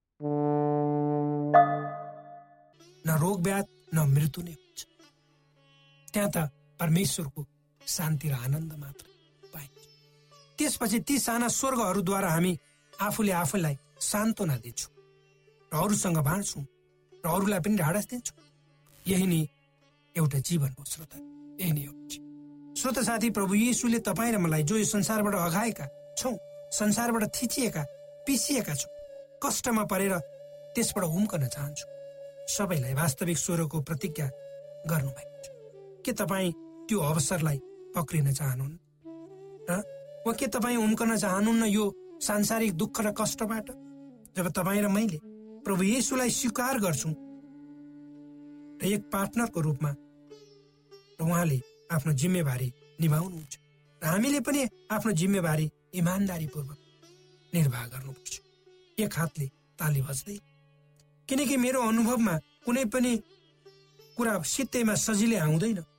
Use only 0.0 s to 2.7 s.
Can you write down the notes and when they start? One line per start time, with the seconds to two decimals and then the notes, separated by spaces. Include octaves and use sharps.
0.22 D3
1.54 D#5 F5 D#6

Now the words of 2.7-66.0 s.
न रोग व्याध न मृत्यु नै हुन्छ। त्यहाँ त परमेश्वरको शान्ति र आनन्द मात्र पाइन्छ। त्यसपछि ती साना स्वर्गहरूद्वारा हामी आफूले आफूलाई सान्त्वना दिन्छौँ र अरूसँग बाँड्छौँ र अरूलाई पनि ढाडस दिन्छौँ। यही नै एउटा जीवन हो श्रोता यही नै एउटा श्रोत साथी प्रभु येसुले तपाईँ र मलाई जो यो संसारबाट अघाएका छौँ संसारबाट थिचिएका पिसिएका छौँ कष्टमा परेर त्यसबाट उम्कन चाहन्छु। सबैलाई वास्तविक स्वरको प्रतिज्ञा गर्नुभएको छ। के तपाईँ त्यो अवसरलाई पक्रिन चाहनुहुन्न? र वा के तपाईँ उम्कन चाहनुहुन्न यो सांसारिक दुःख र कष्टबाट? जब तपाईँ र मैले प्रभु येसुलाई स्वीकार गर्छौँ र एक पार्टनरको रूपमा उहाँले आफ्नो जिम्मेवारी निभाउनुहुन्छ र हामीले पनि आफ्नो जिम्मेवारी इमान्दारीपूर्वक निर्वाह गर्नुपर्छ। एक हातले ताली बज्दै। किनकि मेरो अनुभवमा कुनै पनि कुरा सित्तैमा सजिलै आउँदैन।